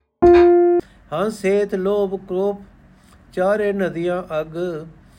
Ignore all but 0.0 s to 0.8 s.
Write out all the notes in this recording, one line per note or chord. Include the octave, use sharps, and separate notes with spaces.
F4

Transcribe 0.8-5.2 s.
ਹੰਸ ਸੇਤ ਲੋਭ ਕ੍ਰੋਪ, ਚਾਰੇ ਨਦੀਆਂ ਅਗ।